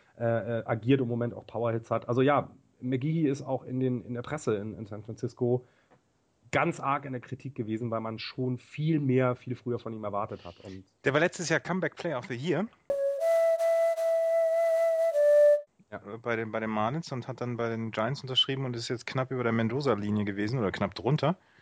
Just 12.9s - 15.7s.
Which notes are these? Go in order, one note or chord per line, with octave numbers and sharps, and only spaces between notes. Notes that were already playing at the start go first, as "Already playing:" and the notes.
Already playing: C#5
E5
E5
E5
D5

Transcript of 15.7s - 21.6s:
ja. Äh, bei, den, bei den Marlins und hat dann bei den Giants unterschrieben und ist jetzt knapp über der Mendoza-Linie gewesen oder knapp drunter